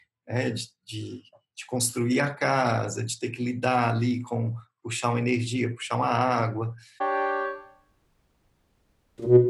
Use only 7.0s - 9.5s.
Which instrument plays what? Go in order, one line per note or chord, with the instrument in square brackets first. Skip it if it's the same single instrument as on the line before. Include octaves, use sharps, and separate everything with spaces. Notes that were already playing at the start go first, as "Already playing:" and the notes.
Already playing: [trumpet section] D4 G4 C#5 G5
[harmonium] A#2
B2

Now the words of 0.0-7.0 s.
né, de, de, de construir a casa, de ter que lidar ali com puxar uma energia, puxar uma água.